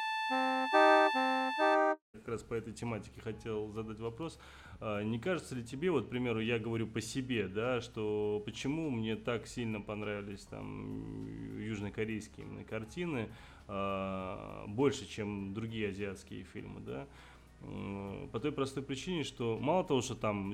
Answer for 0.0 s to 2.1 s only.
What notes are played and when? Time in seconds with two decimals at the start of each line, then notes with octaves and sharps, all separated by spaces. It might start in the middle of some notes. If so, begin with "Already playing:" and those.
Already playing: A5
0.31 C4
0.73 D#4 G4
1.15 C4
1.58 D#4 G4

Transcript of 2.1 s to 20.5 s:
как раз по этой тематике хотел задать вопрос. А, не кажется ли тебе, вот, к примеру, я говорю по себе, да, что почему мне так сильно понравились там южнокорейские именно картины, а, больше, чем другие азиатские фильмы, да, по той простой причине, что мало того, что там